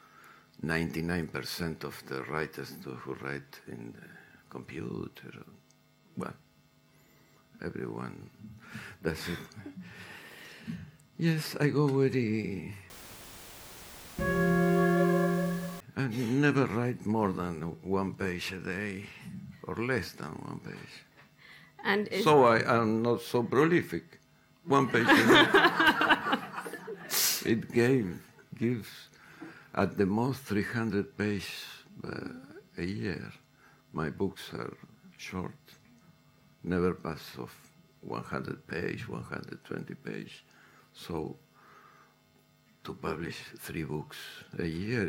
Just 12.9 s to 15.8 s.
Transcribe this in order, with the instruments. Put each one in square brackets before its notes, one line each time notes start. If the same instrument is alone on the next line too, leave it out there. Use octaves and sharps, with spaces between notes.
[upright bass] E3 F3 [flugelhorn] F4 [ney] G4 [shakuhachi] C#5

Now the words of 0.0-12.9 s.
99% of the writers who write in the computer well everyone does it. Yes I go very